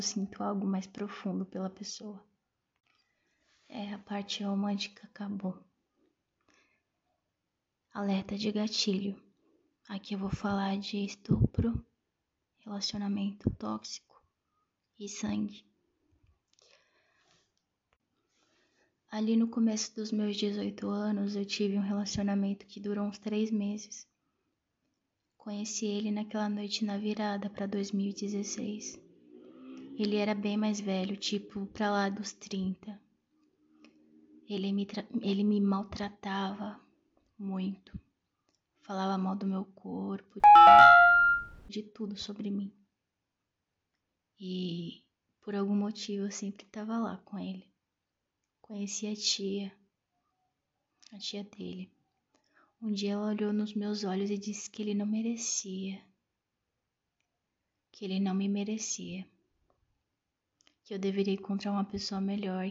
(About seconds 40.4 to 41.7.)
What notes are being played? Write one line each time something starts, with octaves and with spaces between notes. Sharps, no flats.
G#5
E6
F5
F6